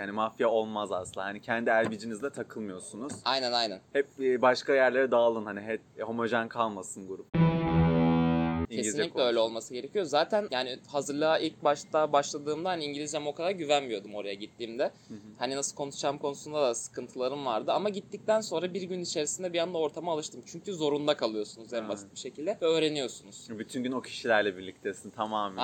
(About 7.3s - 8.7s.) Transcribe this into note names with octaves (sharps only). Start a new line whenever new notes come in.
E3
E2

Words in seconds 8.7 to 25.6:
İngilizce Kesinlikle konuşun. öyle olması gerekiyor. Zaten yani hazırlığa ilk başta başladığımda hani İngilizcem o kadar güvenmiyordum oraya gittiğimde. Hani nasıl konuşacağım konusunda da sıkıntılarım vardı. Ama gittikten sonra bir gün içerisinde bir anda ortama alıştım. Çünkü zorunda kalıyorsunuz en Ha. basit bir şekilde ve öğreniyorsunuz. Bütün gün o kişilerle birliktesin tamamıyla.